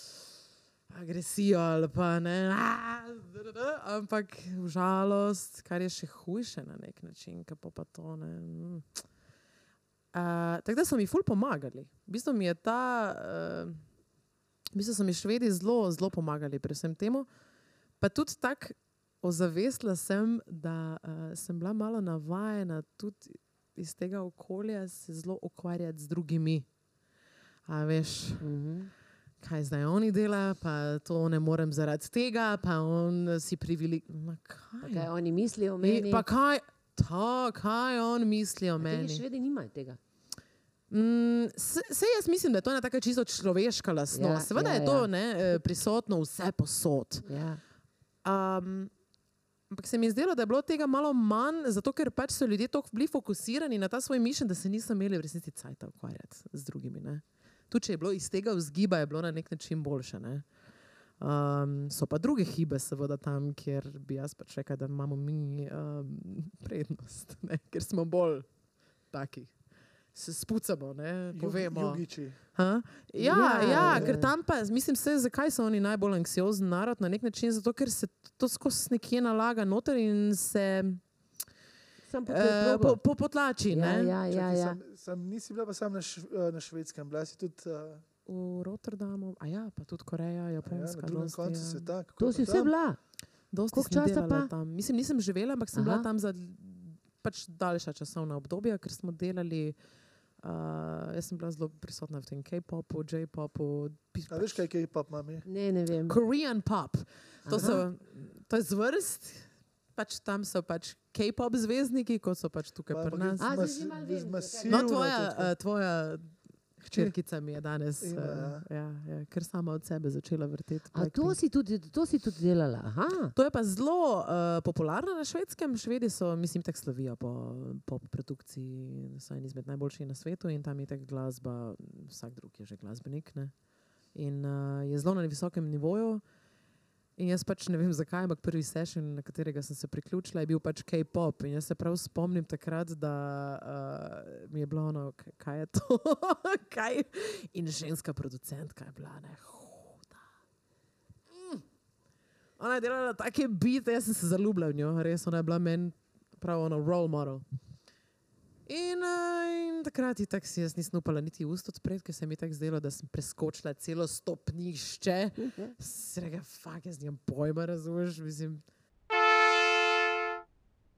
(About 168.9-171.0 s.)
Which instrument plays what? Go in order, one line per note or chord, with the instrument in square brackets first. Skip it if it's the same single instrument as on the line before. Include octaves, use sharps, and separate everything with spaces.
[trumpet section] F4 A4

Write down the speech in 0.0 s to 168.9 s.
agresijo ali pa ne, ampak v žalost, kar je še hujše na nek način, kako pa to ne. Uh, tako da so mi ful pomagali. V bistvu mi je ta, uh, v bistvu so mi švedi zelo, zelo pomagali pri vsem temu. Pa tudi tako ozavestila sem, da uh, sem bila malo navajena tudi iz tega okolja se zelo ukvarjati z drugimi. A veš, mm -hmm. kaj zdaj oni delajo, pa to ne morem zaradi tega, pa on si privilegiran. Kaj? Kaj oni mislijo o meni? Pa kaj, to, kaj on misli o meni? Švedi nimajo tega. Mm, se, se jaz mislim, da je to ena taka čisto človeška lastnost. Ja, Seveda ja, je to ja. ne, eh, prisotno vse posod. Ja. Um, ampak se mi je zdelo, da je bilo tega malo manj, zato ker pač so ljudje tako bili fokusirani na ta svoj mišljen, da se niso imeli v resnici cajt ukvarjati z drugimi. Ne. Tudi če je bilo iz tega vzgiba, je bilo na nek način boljše. Ne. Um, so pa druge hibe, seveda, tam, kjer bi jaz pač rekel, da imamo mi um, prednost, ne, ker smo bolj taki. Se spucamo, ne, povemo. Jugiči. Ha? Ja, Ja, ja, ja, ja. ker tam pa, mislim, se, zakaj so oni najbolj anksiozni narod na nek način? Zato, ker se to skozi nekje nalaga noter in se Sam po, uh, po, po potlači. ja, ne. ja, ja, Čakaj, ja. Sam, sam, nisi bila pa sam na, šv, eh, na švedskem, bila si tudi uh, V Rotterdamu, a ja, pa tudi Koreja, ja, Japonska. na drugem koncu ja. sveta. kako To je si vse bila. Dosti Koliko sem časa pa? Tam. Mislim, nisem živela, ampak sem Aha. bila tam za pač daljša časovna obdobja, ker smo delali. Uh, jaz sem bila zelo prisotna v tem K-popu, J-popu, A veš, kaj je K-pop, mami? Ne, ne vem. Korean pop. To, so, to je zvrst, pač tam so pač K-pop zvezdniki, kot so pač tukaj pri nas. A, Mas- zakaj. masivno No, tvoja, uh, tvoja hčerkica mi je danes, Ima, uh, ja, ja, ker sama od sebe začela vrteti. A to si tudi, to si tudi delala. Aha. To je pa zelo uh, popularno na švedskem. Švedi so, mislim, tako slovijo po pop produkciji, so eni izmed najboljših na svetu in tam je tako glasba, vsak drug je že glasbenik. Ne? In uh, je zelo na visokem nivoju. In jaz pač ne vem zakaj, ampak prvi session, na katerega sem se priključila, je bil pač K-pop. In jaz se prav spomnim takrat, da uh, mi je bilo ono, kaj je to. kaj? In ženska producentka je bila ne huda. Mm. Ona je delala take bite, jaz sem se zaljubila v njo, res ona je bila meni prav ono role model. In, uh, in takrat je tako jaz nisem upala niti ust odpreti, ker se mi je tako zdelo, da sem preskočila celo stopnišče. Srega, fuck, jaz nimam pojma, razumeš, mislim,